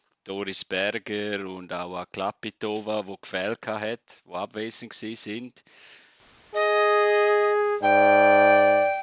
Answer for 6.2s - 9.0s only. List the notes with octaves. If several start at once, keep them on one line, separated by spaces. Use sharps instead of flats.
G#4 D#5
G#2 D5 G5